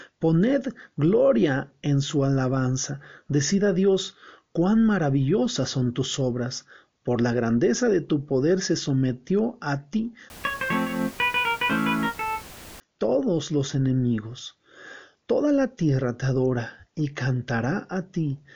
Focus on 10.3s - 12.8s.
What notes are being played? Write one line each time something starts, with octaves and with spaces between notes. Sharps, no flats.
C#5
C5
F3 A3 C4 C#5
C#5
B4
B4
A#4
B4
E3 A3 C#4 C5
B4
A#4
A4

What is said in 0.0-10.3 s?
poned gloria en su alabanza, decid a Dios, cuán maravillosas son tus obras, por la grandeza de tu poder se sometió a ti